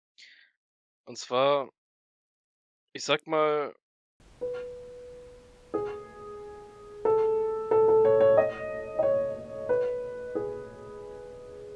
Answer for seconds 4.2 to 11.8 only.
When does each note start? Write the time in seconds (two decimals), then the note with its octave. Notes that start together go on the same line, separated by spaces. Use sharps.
4.41 B4
5.74 G#4
7.05 A4
7.71 A4
7.88 A4
8.05 C#5
8.20 C#5
8.37 D#5
8.99 D#5
9.03 C#5
9.69 B4
10.35 G#4